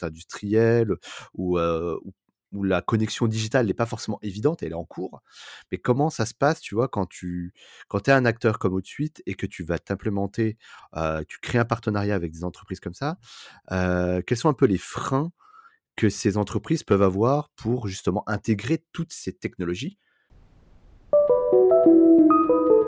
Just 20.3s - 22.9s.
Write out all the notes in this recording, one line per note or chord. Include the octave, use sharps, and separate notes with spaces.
D5
B4
F#4
E5
E4
D#4
D#6
B4
A4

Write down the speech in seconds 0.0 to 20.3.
industriels ou, ou où la connexion digitale n'est pas forcément évidente, elle est en cours. Mais comment ça se passe, tu vois, quand tu quand es un acteur comme Outsuite et que tu vas t'implémenter, euh, tu crées un partenariat avec des entreprises comme ça, euh, quels sont un peu les freins que ces entreprises peuvent avoir pour justement intégrer toutes ces technologies